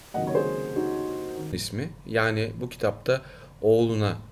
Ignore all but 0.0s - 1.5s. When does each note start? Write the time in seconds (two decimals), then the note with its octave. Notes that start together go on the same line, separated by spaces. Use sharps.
0.14 C#2 C3 D#3 F#3 A#3 D#5 F#5
0.27 C#5
0.35 G#4 C5
0.76 D#4 F#4
1.37 D#3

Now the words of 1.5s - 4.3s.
ismi. Yani bu kitapta oğluna